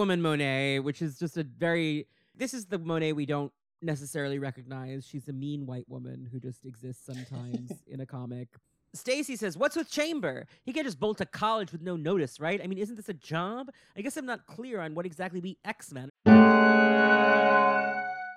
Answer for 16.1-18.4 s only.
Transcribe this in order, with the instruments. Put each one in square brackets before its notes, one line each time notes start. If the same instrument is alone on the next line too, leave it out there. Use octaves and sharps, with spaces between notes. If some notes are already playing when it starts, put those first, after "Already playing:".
[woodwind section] C#3 G#3 [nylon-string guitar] A3 B3 G4 [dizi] F#5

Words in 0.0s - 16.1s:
woman Monet, which is just a very this is the Monet we don't necessarily recognize. She's a mean white woman who just exists sometimes in a comic. Stacy says, "What's with Chamber? He can't just bolt to college with no notice, right? I mean, isn't this a job? I guess I'm not clear on what exactly we X-Men